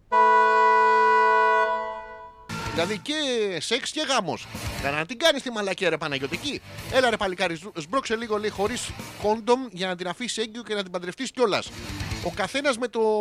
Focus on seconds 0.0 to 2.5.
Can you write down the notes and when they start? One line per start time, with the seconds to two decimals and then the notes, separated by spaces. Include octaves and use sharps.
0.12 A3 B4